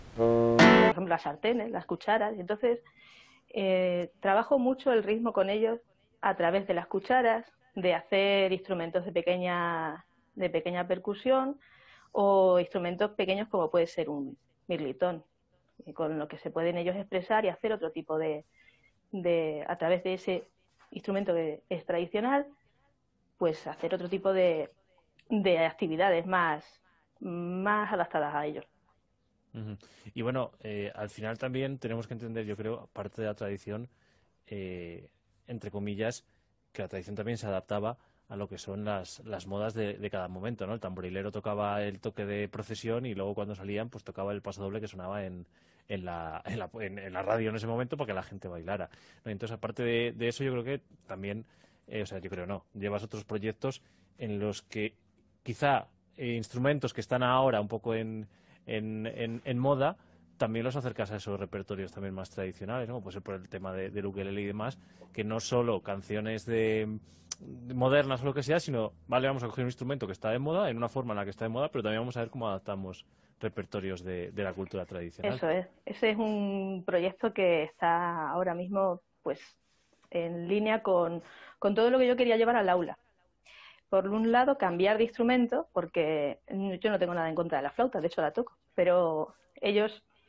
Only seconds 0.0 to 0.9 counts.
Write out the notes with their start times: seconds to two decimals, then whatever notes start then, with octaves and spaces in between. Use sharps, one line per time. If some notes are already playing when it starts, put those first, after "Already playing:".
0.19 A#2
0.59 F#2 E3 F#3 A3 A#3 A4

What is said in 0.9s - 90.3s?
ejemplo, las sartenes, las cucharas, entonces eh, trabajo mucho el ritmo con ellos a través de las cucharas, de hacer instrumentos de pequeña, de pequeña percusión o instrumentos pequeños como puede ser un mirlitón, con lo que se pueden ellos expresar y hacer otro tipo de, de a través de ese instrumento que es tradicional, pues hacer otro tipo de, de actividades más, más adaptadas a ellos. Y bueno, eh, al final también tenemos que entender, yo creo, parte de la tradición, eh, entre comillas, que la tradición también se adaptaba a lo que son las, las modas de, de, cada momento, ¿no? El tamborilero tocaba el toque de procesión y luego cuando salían pues tocaba el paso doble que sonaba en, en, la, en, la, en, la radio en ese momento para que la gente bailara. Entonces, aparte de, eso, yo creo que también, eh, o sea, yo creo no, llevas otros proyectos en los que quizá eh, instrumentos que están ahora un poco en, en moda, también los acercas a esos repertorios también más tradicionales, ¿no? Pues por el tema de, de ukelele y demás, que no solo canciones de, modernas o lo que sea, sino, vale, vamos a coger un instrumento que está de moda, en una forma en la que está de moda, pero también vamos a ver cómo adaptamos repertorios de, de la cultura tradicional. Eso es, ese es un proyecto que está ahora mismo, pues, en línea con, con todo lo que yo quería llevar al aula. Por un lado, cambiar de instrumento, porque yo no tengo nada en contra de la flauta, de hecho la toco, pero ellos